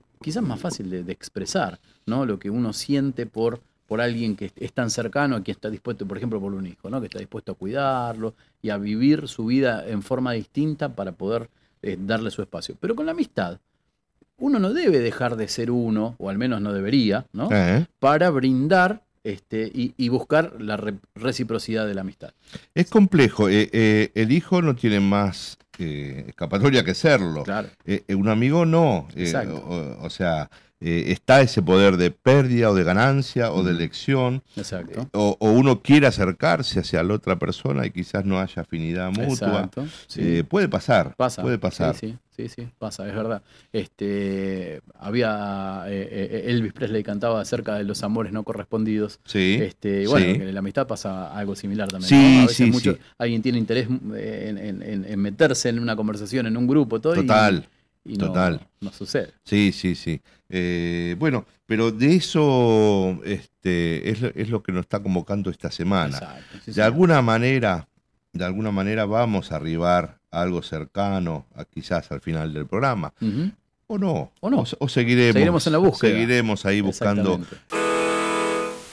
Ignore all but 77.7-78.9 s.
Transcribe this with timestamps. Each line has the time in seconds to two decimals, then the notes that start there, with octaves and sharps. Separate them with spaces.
77.72 E3 G#3 B3 G#4 A4 B4